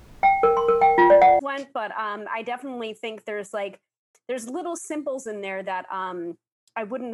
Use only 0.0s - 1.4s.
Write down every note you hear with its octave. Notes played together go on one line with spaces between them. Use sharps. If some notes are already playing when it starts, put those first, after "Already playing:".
G5
A#4
C6
A#4
G5
F4
D5
F#5